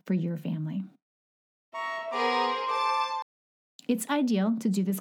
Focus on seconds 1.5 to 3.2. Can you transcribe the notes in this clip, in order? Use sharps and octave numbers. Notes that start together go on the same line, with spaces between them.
E5 A#5 C#6
B3 G#4 A#4 C5 A#5 D6
A5 D6